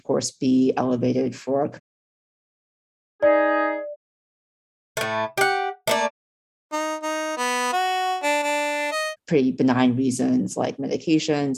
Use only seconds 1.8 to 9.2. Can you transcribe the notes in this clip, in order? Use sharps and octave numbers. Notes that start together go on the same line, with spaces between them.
D#4 G#4 D5
A2 A3
G4 F#5
A3 A#3 D5
D#4
D#4
B3
F#4
D4
D4
D#5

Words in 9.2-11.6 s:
pretty benign reasons like medications